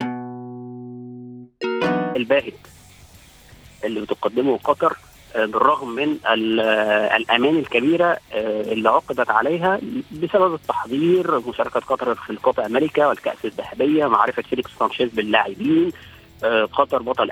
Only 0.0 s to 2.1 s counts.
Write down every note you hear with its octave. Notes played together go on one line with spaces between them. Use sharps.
B2
A#3 F#4 A#4
E3 F#3 B3 D4 D#4 B4